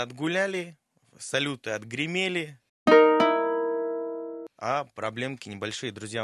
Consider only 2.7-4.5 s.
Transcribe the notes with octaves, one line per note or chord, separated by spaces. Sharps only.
D#4 A#4
E4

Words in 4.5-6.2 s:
а проблемки небольшие, друзья,